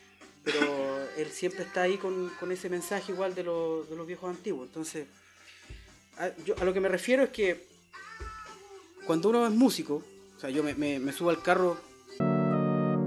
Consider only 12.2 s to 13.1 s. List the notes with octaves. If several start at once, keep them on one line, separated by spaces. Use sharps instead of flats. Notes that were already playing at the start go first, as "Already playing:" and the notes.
Already playing: D3 F#3 A#3 E5
D#5